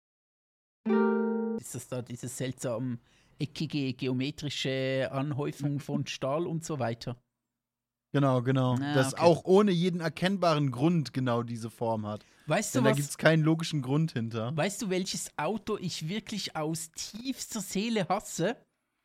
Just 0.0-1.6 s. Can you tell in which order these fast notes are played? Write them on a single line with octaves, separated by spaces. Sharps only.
A3 G4 A#4